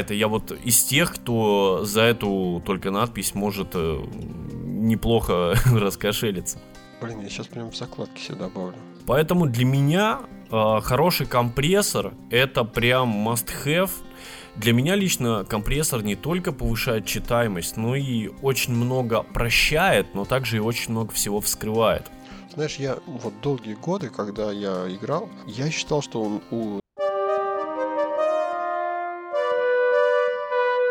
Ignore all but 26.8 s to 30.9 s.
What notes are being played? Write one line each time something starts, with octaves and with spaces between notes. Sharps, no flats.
G4 D5
D#5
D#4 D5
C5
D5
F4 D#5
B4 D5
D5
B4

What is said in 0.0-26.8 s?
это я вот из тех, кто за эту только надпись может э, неплохо раскошелиться. Блин, я сейчас прям в закладке себе добавлю. Поэтому для меня э, хороший компрессор это прям must have. Для меня лично компрессор не только повышает читаемость, но и очень много прощает, но также и очень много всего вскрывает. Знаешь, я вот долгие годы, когда я играл, я считал, что у- у